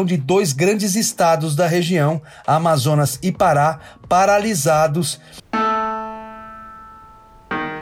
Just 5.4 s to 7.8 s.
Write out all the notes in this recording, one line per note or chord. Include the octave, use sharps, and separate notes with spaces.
A3
D#3